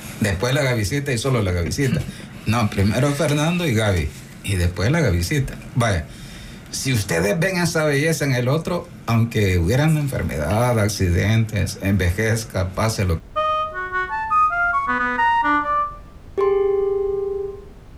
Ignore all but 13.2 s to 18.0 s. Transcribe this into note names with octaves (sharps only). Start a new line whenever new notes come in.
D#5
F#4
F#4
A5
D#6
F5
C#6
B3
B3
A#5
D4
D5
G4 G#4 C6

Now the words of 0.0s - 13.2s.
después la Gavisita y solo la Gavisita. No, primero Fernando y Gaby y después la Gavisita. Vaya si ustedes ven esa belleza en el otro, aunque hubieran enfermedad, accidentes, envejezca, pase lo